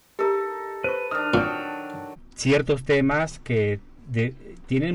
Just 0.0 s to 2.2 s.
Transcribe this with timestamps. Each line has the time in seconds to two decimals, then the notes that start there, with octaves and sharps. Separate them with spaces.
0.19 D#4 G4 A4 A#4
0.84 B4 C5 C#6
1.11 D#3 D4 D#6 F6
1.34 A#2 F#3 G5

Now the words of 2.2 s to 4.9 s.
ciertos temas que de- tienen